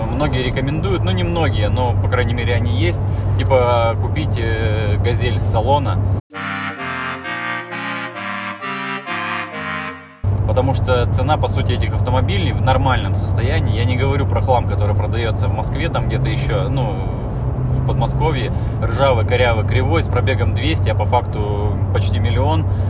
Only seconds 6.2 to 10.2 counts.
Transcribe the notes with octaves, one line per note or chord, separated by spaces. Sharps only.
G2 D#3 G3 C4
F2 C3 F3 A#3
A#2 F3 A#3 D#4
A#2 F3 G#3 C#4
G#2 G3 A#3
C#3 G3 C4 G4
G#2 F3 A#3 F4
F2 D#3 G#3